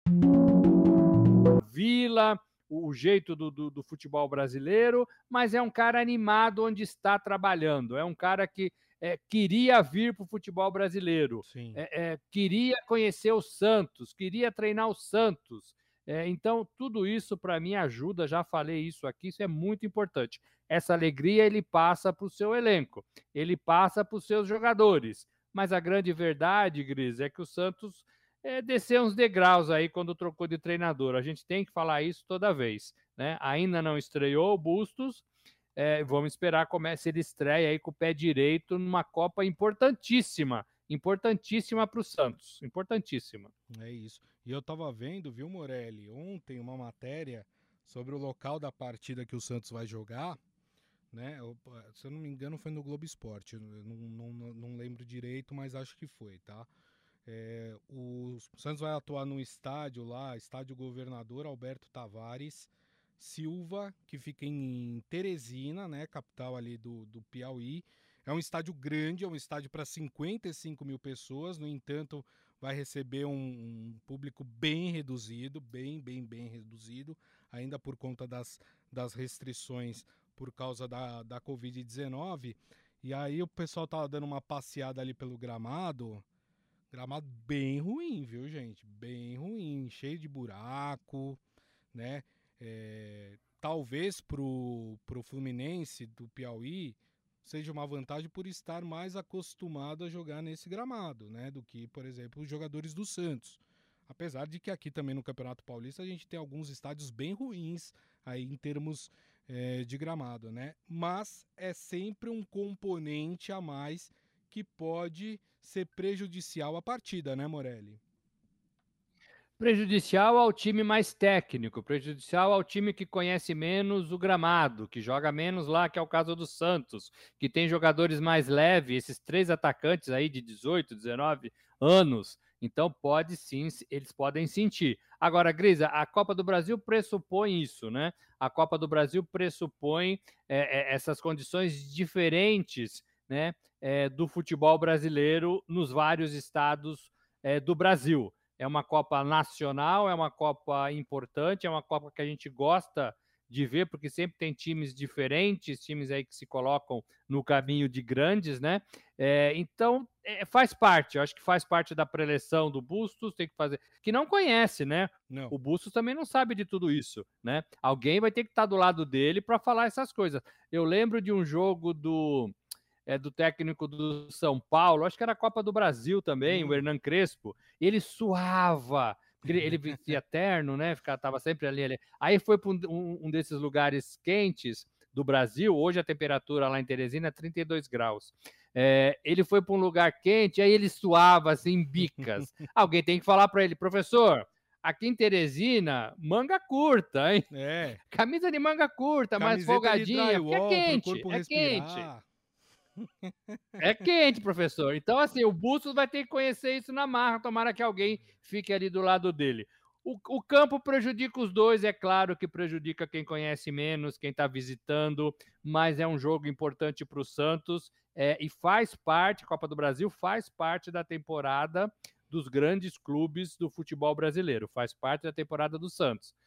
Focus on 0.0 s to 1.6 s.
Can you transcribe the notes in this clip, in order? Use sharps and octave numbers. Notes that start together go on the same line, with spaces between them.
F3
C#4
A#3
F#3
E4
E4
E3
A#2
F#3
B4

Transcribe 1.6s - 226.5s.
vila, o, jeito do, do, do, futebol brasileiro, mas é um cara animado onde está trabalhando. É um cara que é, queria vir para o futebol brasileiro, é, é, queria conhecer o Santos, queria treinar o Santos. É, então, tudo isso para mim ajuda, já falei isso aqui, isso é muito importante. Essa alegria ele passa para o seu elenco, ele passa para os seus jogadores. Mas a grande verdade, Gris, é que o Santos é, descer uns degraus aí quando trocou de treinador. A gente tem que falar isso toda vez. Né? Ainda não estreou o Bustos. É, vamos esperar como é, se ele estreia aí com o pé direito numa Copa importantíssima. Importantíssima para o Santos. Importantíssima. É isso. E eu estava vendo, viu, Morelli, ontem uma matéria sobre o local da partida que o Santos vai jogar. Né? Eu, se eu não me engano, foi no Globo Esporte. Não, não, não lembro direito, mas acho que foi, tá? É, o Santos vai atuar no estádio lá, estádio Governador Alberto Tavares Silva, que fica em Teresina, né, capital ali do, do Piauí. É um estádio grande, é um estádio para 55 mil pessoas, no entanto, vai receber um, um, público bem reduzido, bem, bem, bem reduzido, ainda por conta das, das restrições por causa da, da Covid-19. E aí o pessoal tava dando uma passeada ali pelo gramado. Gramado bem ruim, viu, gente? Bem ruim, cheio de buraco, né? É, talvez pro, pro Fluminense do Piauí seja uma vantagem por estar mais acostumado a jogar nesse gramado, né? Do que, por exemplo, os jogadores do Santos. Apesar de que aqui também no Campeonato Paulista a gente tem alguns estádios bem ruins aí em termos é, de gramado, né? Mas é sempre um componente a mais que pode ser prejudicial à partida, né, Morelli? Prejudicial ao time mais técnico, prejudicial ao time que conhece menos o gramado, que joga menos lá, que é o caso do Santos, que tem jogadores mais leves, esses três atacantes aí de 18, 19 anos. Então pode sim, eles podem sentir. Agora, Grisa, a Copa do Brasil pressupõe isso, né? A Copa do Brasil pressupõe é, é, essas condições diferentes né, é, do futebol brasileiro nos vários estados é, do Brasil. É uma Copa nacional, é uma Copa importante, é uma Copa que a gente gosta de ver, porque sempre tem times diferentes, times aí que se colocam no caminho de grandes, né? É, então, é, faz parte, eu acho que faz parte da preleção do Bustos, tem que fazer. Que não conhece, né? Não. O Bustos também não sabe de tudo isso, né? Alguém vai ter que estar do lado dele para falar essas coisas. Eu lembro de um jogo do. É, do técnico do São Paulo, acho que era a Copa do Brasil também, hum. o Hernan Crespo, ele suava, ele, ele vestia terno, né? Ficava, tava sempre ali, ali. Aí foi para um, um, desses lugares quentes do Brasil. Hoje a temperatura lá em Teresina é 32 graus. É, ele foi para um lugar quente, aí ele suava assim, bicas. Alguém tem que falar para ele, professor. Aqui em Teresina, manga curta, hein? É. Camisa de manga curta, Camiseta mais folgadinha, porque é quente, é respirar. quente. É quente, professor. Então, assim, o Bustos vai ter que conhecer isso na marra. Tomara que alguém fique ali do lado dele. O, o campo prejudica os dois, é claro que prejudica quem conhece menos, quem está visitando, mas é um jogo importante para o Santos é, e faz parte, Copa do Brasil faz parte da temporada dos grandes clubes do futebol brasileiro, faz parte da temporada do Santos.